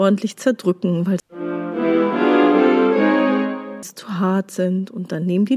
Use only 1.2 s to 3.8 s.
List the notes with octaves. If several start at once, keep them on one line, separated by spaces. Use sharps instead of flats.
F3 A3 D4
E3 G#3 B3 E4 G4
F#3 B3 D4 F4 G#4
G3 C4 F4 A4
G#3 C4 D#4 G#4 C#5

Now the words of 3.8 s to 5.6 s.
sie zu hart sind. Und dann nehmen die